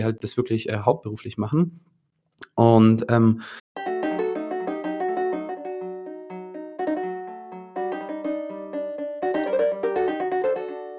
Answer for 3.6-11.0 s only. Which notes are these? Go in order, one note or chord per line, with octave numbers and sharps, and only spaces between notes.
G4
A3 F#4
D#4 G4
F#3
F#4 A4
A3 D#4
F#4
F#3
D#4 G4
F#3 D#4 G4
F#4
A3
F#4
F#3 D#4
F#4
D4
F#4
F#3
D#4
F#3
D#4
A3 F#4
D#4
F#4
F#3
A3
F#3
G3 F#4
D#4 G4
G3
D#4
D4 D#4
G3
D4
D4
D4 F#4
D#4 G4
G3 A#4 D5
C5
A#4 D5
G3
G4 A#4
D#3 F#4 A4
D#4 G4
D#3 F#4
F#4
D4 A4 C5
F#4 A4
D4